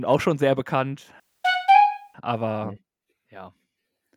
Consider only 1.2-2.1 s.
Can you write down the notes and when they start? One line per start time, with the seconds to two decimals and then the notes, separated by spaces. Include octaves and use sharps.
1.44 F#5
1.68 G5
1.74 G#5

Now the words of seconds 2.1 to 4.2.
aber Mhm. ja.